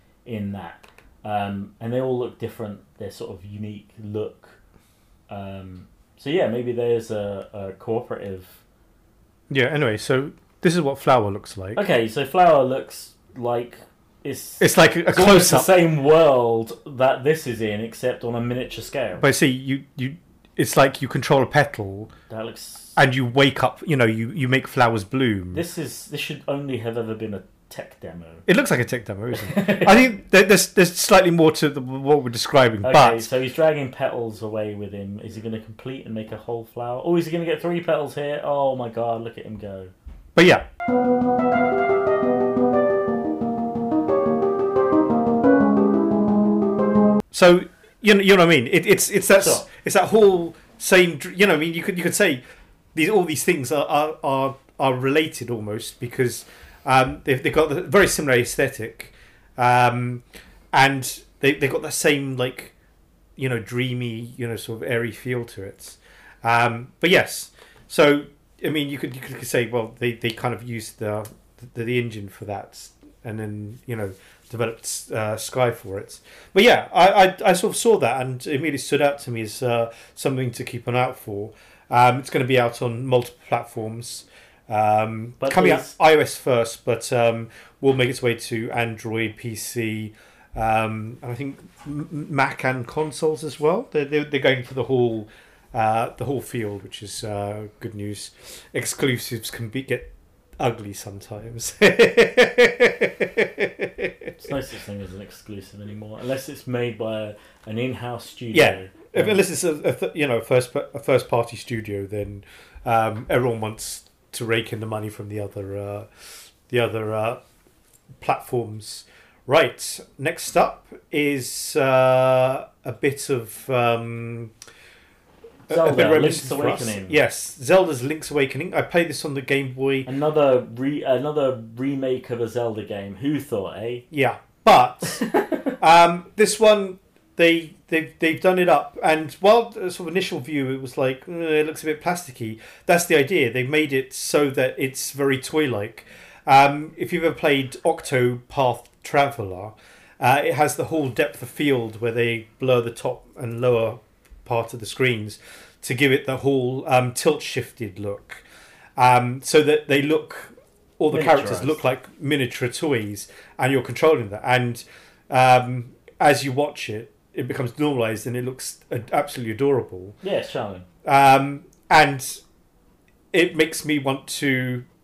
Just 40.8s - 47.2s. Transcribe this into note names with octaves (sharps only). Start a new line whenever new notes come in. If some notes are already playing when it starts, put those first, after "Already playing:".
Already playing: F5
B3
B3
B3
B3 E5
B3 F5
E5
G4
F5
G4 E5
G4 D#5
B3
G4
B3
G4 D5
G4
A#3
D#4
A#3
A#3
A#3
D#4
G4 C#5
A#3
G4
G4
G4 C5
D#4
A#3
A#3
C#4 B4
G#3
G4
E4
G#3
G#3
E4
G4
G#3 C5
G#3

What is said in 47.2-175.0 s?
So you know, you know what I mean? It, it's it's that Sure. it's that whole same. You know, I mean, you could you could say these all these things are are are, are related almost because um, they've they've got the very similar aesthetic, um, and they they got the same like you know dreamy you know sort of airy feel to it. Um, but yes, so I mean, you could you could say well they, they kind of used the, the the engine for that, and then you know developed uh, Sky for it. But yeah, I, I I sort of saw that and it immediately stood out to me as uh, something to keep an eye out for. Um, it's going to be out on multiple platforms. Um, But coming out iOS first, but um, will make its way to Android, PC, um, and I think Mac and consoles as well. They're, they're, they're going for the whole uh, the whole field, which is uh, good news. Exclusives can be get ugly sometimes. It's no such thing as an exclusive anymore, unless it's made by a, an in-house studio. Yeah. If, unless it's a, a th- you know first a first party studio, then um, everyone wants to rake in the money from the other uh, the other uh, platforms. Right. Next up is uh, a bit of um, a- a Link's. Awakening. Yes, Zelda's Link's Awakening. I played this on the Game Boy. Another re- another remake of a Zelda game. Who thought, eh? Yeah, but um, this one they they've they've done it up, and while the sort of initial view it was like "Uh, it looks a bit plasticky. That's the idea. they've made it so that it's very toy like. Um, if you've ever played Octopath Traveler, uh, it has the whole depth of field where they blur the top and lower part of the screens to give it the whole um, tilt shifted look, um, so that they look all the characters look like miniature toys, and you're controlling that. And um, as you watch it, it becomes normalized and it looks absolutely adorable. Yeah, it's charming. Um, and it makes me want to